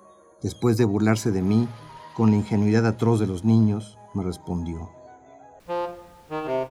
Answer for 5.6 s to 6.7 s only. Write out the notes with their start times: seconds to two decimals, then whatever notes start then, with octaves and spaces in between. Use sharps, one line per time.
5.68 F3
6.30 D#3
6.46 C3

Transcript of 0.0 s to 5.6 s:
Después de burlarse de mí, con la ingenuidad atroz de los niños, me respondió.